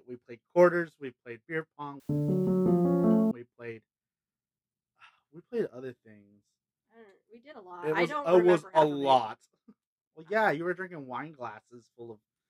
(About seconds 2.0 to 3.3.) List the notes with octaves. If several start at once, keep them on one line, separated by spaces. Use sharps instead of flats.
D3
F#3
F#3
F3
C#4
A3